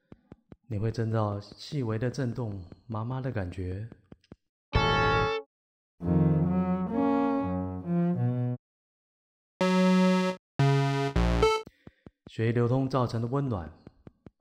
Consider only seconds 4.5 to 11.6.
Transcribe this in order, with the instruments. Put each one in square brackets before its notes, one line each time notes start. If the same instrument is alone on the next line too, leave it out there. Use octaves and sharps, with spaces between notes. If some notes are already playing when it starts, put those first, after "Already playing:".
[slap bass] D#1 G#1 [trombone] C#4 [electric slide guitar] A4
[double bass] F2 D#3
F#3
A#3 C#4
F#2
F3
B2
[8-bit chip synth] F#3
C#3
A#1
A4